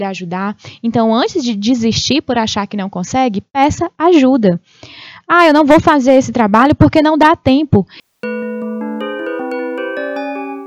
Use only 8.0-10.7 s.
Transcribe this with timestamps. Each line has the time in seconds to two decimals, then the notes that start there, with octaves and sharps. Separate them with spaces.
8.23 A3 B4
8.43 A3
8.62 A3
8.81 D4
9.01 G#4 C5
9.19 E4
9.26 B4
9.39 C4
9.51 B4
9.59 E4
9.78 G4 C5
9.97 C#4 D5
10.16 C#4 G#5
10.35 G4